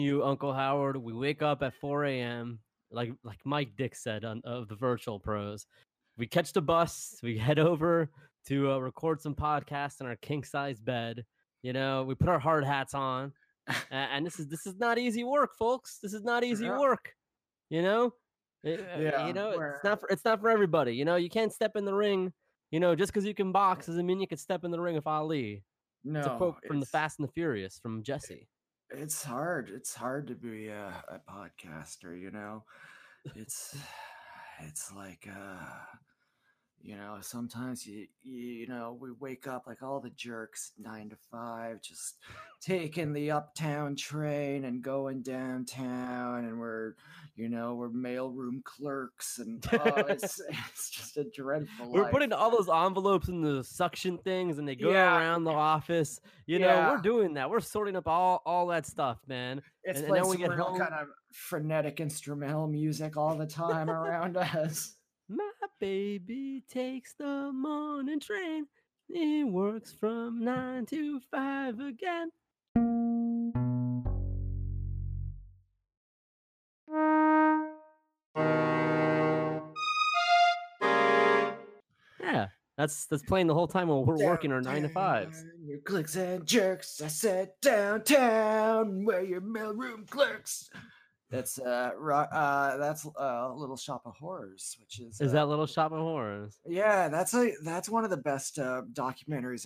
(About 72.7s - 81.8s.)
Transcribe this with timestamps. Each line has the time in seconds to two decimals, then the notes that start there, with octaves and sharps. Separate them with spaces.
72.76 A#3
73.55 B2
74.05 F#1
76.90 D#4
78.37 G2 B2 D#3
79.75 D#6
80.13 F5
80.82 C#3 G3 G#3 A#3